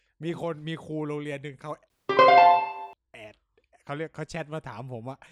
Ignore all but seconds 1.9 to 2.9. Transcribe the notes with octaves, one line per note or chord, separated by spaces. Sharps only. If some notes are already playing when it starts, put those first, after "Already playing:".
G4
C5
F5
A5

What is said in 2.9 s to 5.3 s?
แอดเขาเรียกเขาแชทมาถามผมว่า